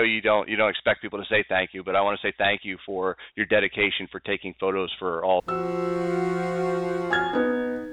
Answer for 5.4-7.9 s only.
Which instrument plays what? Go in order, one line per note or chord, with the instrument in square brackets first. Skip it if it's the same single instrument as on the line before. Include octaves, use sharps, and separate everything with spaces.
[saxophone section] F3 F#4 [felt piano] E6
[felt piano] G#5 F6 G#6
B3 D#4